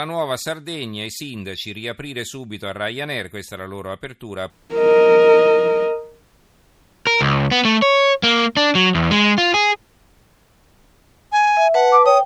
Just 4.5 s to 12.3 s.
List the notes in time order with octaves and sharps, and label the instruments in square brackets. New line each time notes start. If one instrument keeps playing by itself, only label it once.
[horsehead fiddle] A#4 D#5
[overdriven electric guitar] A#4
C#2
B3
A3
C#5
A#3
D4
F#3
E2
G#3
F4
G#4
[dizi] G#5
[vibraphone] E5
[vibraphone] B4 A5 [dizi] F#5
[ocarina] D6
[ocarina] C#5 [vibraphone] G5 [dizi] D#6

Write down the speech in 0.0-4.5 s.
nuova Sardegna, i sindaci riaprire subito a Ryanair, questa è la loro apertura,